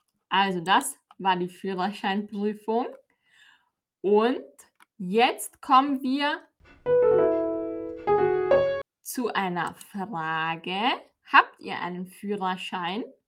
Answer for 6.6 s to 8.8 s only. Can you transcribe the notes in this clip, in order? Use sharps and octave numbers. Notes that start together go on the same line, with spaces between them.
B4
A4
F#4
E4
G#4
F#4
C#5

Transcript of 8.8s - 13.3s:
zu einer Frage. Habt ihr einen Führerschein?